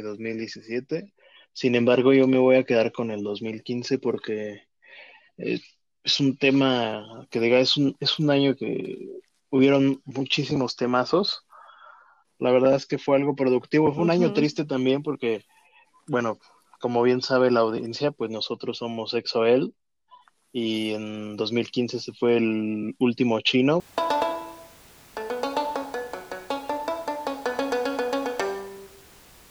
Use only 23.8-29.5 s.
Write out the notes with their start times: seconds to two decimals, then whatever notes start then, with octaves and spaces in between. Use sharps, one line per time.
23.98 E4
24.10 D4
24.22 E4
25.17 A3
25.30 B3
25.43 C#4
25.57 D4
25.76 C#4
25.94 B3
26.13 F#3
26.31 F#3
26.50 C#4
26.69 D4
26.88 E4
27.08 D4
27.27 C#4
27.46 B3
27.59 C#4
27.72 B3
27.85 C#4
27.99 B3
28.13 C#4
28.26 B3
28.39 G3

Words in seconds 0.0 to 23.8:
y 2017. Sin embargo, yo me voy a quedar con el 2015 porque eh, es un tema que diga, es un, es un año que hubieron muchísimos temazos. La verdad es que fue algo productivo. Fue un año triste también porque, bueno, como bien sabe la audiencia, pues nosotros somos EXO-L y en 2015 se fue el último chino,